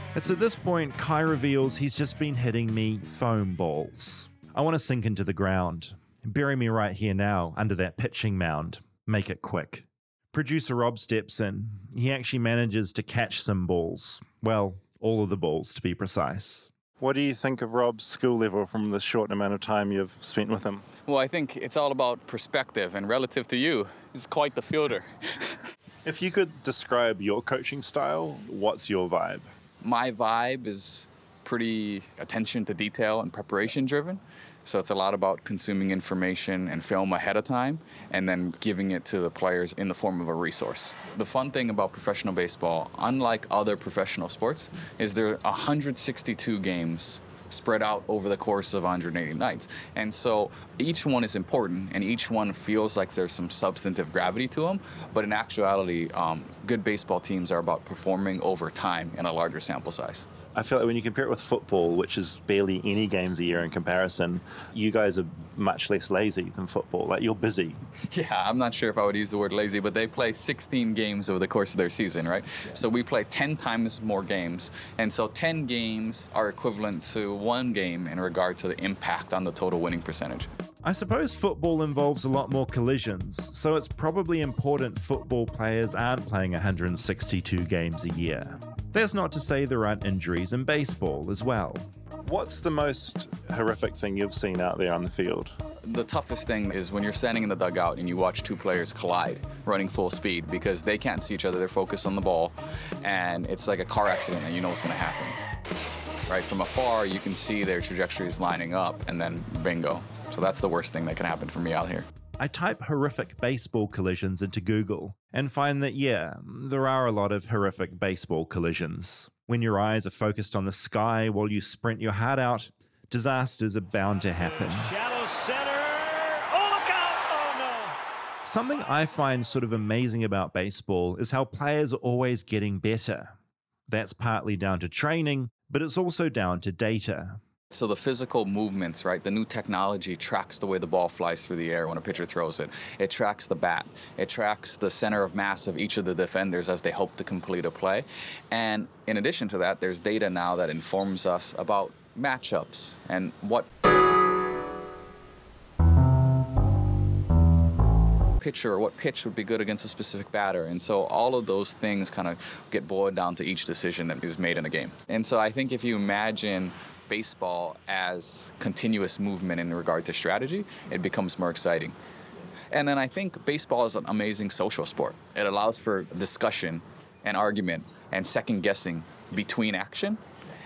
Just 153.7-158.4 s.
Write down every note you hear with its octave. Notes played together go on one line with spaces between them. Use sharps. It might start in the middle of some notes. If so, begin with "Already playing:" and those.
E3 F#3 D4 E4 G#4
E2
C3
G1
E2
A1
F#1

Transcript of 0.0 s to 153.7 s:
It's at this point Kai reveals he's just been hitting me foam balls. I want to sink into the ground. Bury me right here now, under that pitching mound. Make it quick. Producer Rob steps in. He actually manages to catch some balls. Well, all of the balls to be precise. What do you think of Rob's skill level from the short amount of time you've spent with him? Well, I think it's all about perspective, and relative to you, he's quite the fielder. If you could describe your coaching style, what's your vibe? My vibe is pretty attention to detail and preparation driven. So it's a lot about consuming information and film ahead of time and then giving it to the players in the form of a resource. The fun thing about professional baseball, unlike other professional sports, is there are 162 games spread out over the course of 180 nights. And so each one is important and each one feels like there's some substantive gravity to them. But in actuality, um, good baseball teams are about performing over time in a larger sample size. I feel like when you compare it with football, which is barely any games a year in comparison, you guys are much less lazy than football. Like you're busy. Yeah, I'm not sure if I would use the word lazy, but they play 16 games over the course of their season, right? So we play 10 times more games. And so 10 games are equivalent to one game in regard to the impact on the total winning percentage. I suppose football involves a lot more collisions, so it's probably important football players aren't playing 162 games a year. That's not to say there aren't injuries in baseball as well. What's the most horrific thing you've seen out there on the field? The toughest thing is when you're standing in the dugout and you watch two players collide running full speed because they can't see each other, they're focused on the ball, and it's like a car accident and you know what's going to happen. Right from afar, you can see their trajectories lining up, and then bingo. So that's the worst thing that can happen for me out here. I type horrific baseball collisions into Google and find that, yeah, there are a lot of horrific baseball collisions. When your eyes are focused on the sky while you sprint your heart out, disasters are bound to happen. Shallow center. Oh, look out! Oh, no. Something I find sort of amazing about baseball is how players are always getting better. That's partly down to training, but it's also down to data. So the physical movements, right? The new technology tracks the way the ball flies through the air when a pitcher throws it. It tracks the bat. It tracks the center of mass of each of the defenders as they hope to complete a play. And in addition to that, there's data now that informs us about matchups and what